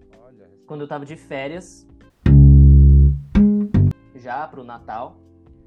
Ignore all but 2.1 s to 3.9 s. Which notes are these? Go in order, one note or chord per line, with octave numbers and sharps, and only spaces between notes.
C#2
G#3
G1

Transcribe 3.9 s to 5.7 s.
já para o Natal.